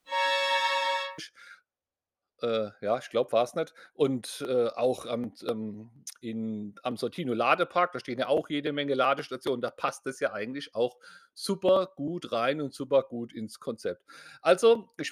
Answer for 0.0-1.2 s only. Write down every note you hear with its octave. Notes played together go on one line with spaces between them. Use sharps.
C#5 A#5 C#6 E6 G#6 A6